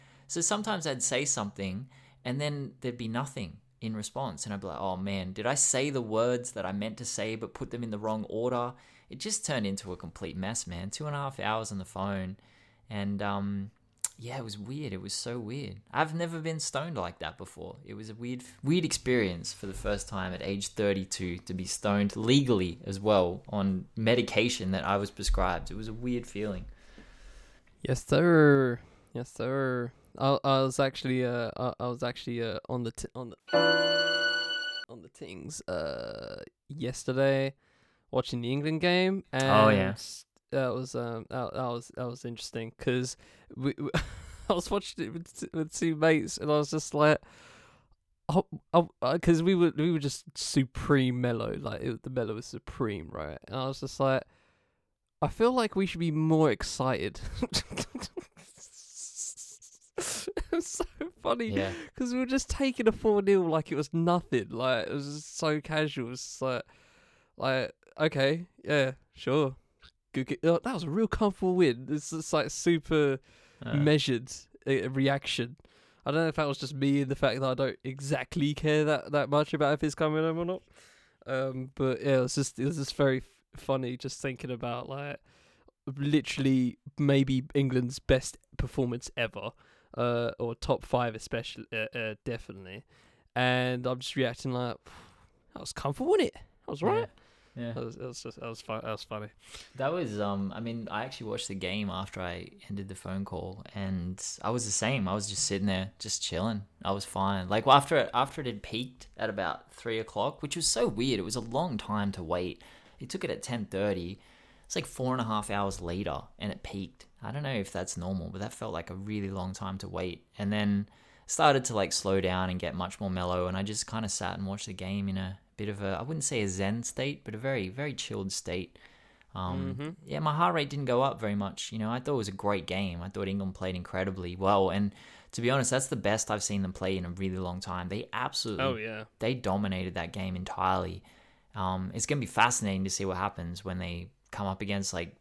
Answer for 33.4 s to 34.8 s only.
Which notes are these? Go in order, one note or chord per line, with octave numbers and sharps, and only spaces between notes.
E3 D4 F4 F#6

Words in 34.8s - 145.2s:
on the things uh yesterday watching the England game and Oh, yeah. that was um that, that was that was interesting because we, we I was watching it with, with two mates and I was just like oh because we were we were just supreme mellow like it, the mellow was supreme right and I was just like I feel like we should be more excited. so funny Yeah. because we were just taking a 4 0 like it was nothing. Like, it was just so casual. It's like, like, okay, yeah, sure. Good, oh, that was a real comfortable win. It's just like super Uh, measured uh, reaction. I don't know if that was just me and the fact that I don't exactly care that, that much about if it's coming home or not. Um, but yeah, it was just it was just very f- funny just thinking about like literally maybe England's best performance ever, uh, or top five especially, uh, uh, definitely. And I'm just reacting like that was comfortable, wasn't it? That was right. Yeah. That was that was just, that was fun. That was funny. That was um I mean, I actually watched the game after I ended the phone call and I was the same. I was just sitting there, just chilling. I was fine. Like well, after it after it had peaked at about three o'clock, which was so weird. It was a long time to wait. It took it at ten thirty. It's like four and a half hours later and it peaked. I don't know if that's normal, but that felt like a really long time to wait. And then started to like slow down and get much more mellow and I just kind of sat and watched the game in a bit of a I wouldn't say a zen state, but a very very chilled state. Um, Yeah, my heart rate didn't go up very much. You know, I thought it was a great game. I thought England played incredibly well, and to be honest, that's the best I've seen them play in a really long time. They absolutely, Oh yeah. they dominated that game entirely. Um, it's gonna be fascinating to see what happens when they come up against like